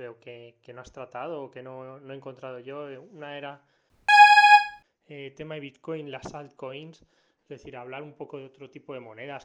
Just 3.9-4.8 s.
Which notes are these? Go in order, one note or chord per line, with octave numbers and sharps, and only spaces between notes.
G#5 D#7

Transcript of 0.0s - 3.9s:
veo que, no has tratado o que no, he encontrado yo. Una era